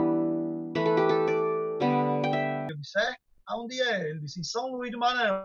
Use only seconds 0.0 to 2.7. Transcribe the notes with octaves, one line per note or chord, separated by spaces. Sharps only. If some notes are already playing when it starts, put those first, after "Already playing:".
Already playing: E3 G3 B3 D4 E4
E3 A3 B4
A4
G4
A4
D5
D3 G3 B3
G5
E5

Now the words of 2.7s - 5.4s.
Eu disse, é? Aonde é? Ele disse, em São Luís do Maranhão.